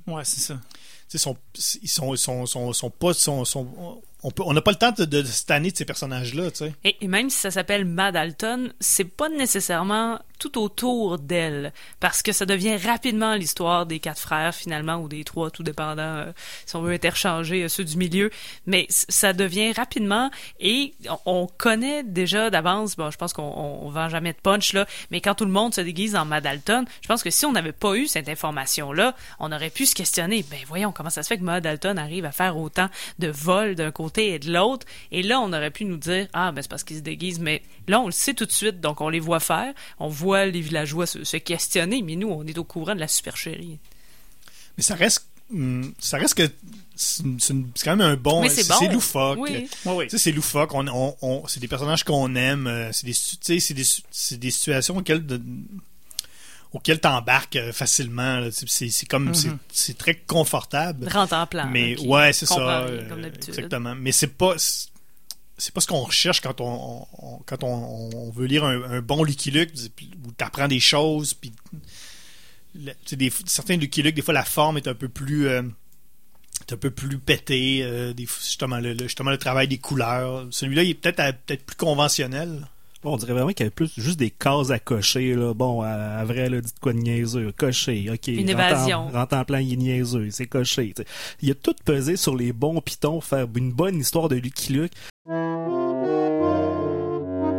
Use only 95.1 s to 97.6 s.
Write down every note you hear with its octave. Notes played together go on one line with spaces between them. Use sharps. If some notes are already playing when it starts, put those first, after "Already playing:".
E3 E4
C3 F4
D#3 F#4
F#2 F4
D3
F#2
D#4